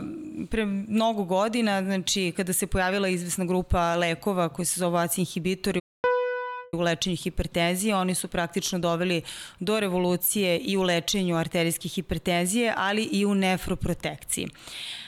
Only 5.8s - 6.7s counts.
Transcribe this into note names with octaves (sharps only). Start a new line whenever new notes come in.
B4